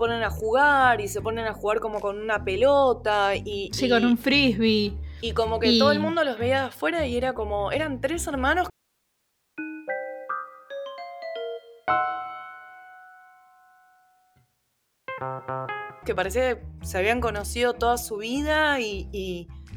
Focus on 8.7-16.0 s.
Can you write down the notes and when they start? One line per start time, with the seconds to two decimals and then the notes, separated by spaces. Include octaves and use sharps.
9.58 D#4 F#6 D#7
9.88 C5 D5 G5 G6 B6
10.29 D6 D#6 F6 G6
10.70 C#5
10.86 C6
10.98 F5
11.22 E5
11.36 A#4
11.88 F#5 C6 E6
15.08 C5
15.21 C3
15.48 C3
15.69 G#4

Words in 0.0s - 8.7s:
ponen a jugar y se ponen a jugar como con una pelota y, Sí, y- con un frisbee. Y como que y- todo el mundo los veía de afuera y era como, eran tres hermanos